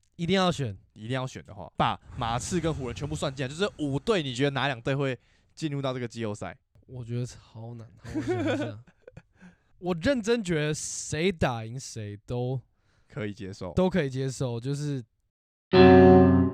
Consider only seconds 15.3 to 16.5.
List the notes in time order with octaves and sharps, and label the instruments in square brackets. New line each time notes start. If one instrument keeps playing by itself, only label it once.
[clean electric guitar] F#2 C3 [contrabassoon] F#3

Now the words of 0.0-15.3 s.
一定要选，一定要选的话，把马刺跟湖人全部算进来，就是五队，你觉得哪两队会进入到这个季后赛？我觉得超难。我认真觉得谁打赢谁都可以接受，都可以接受，就是。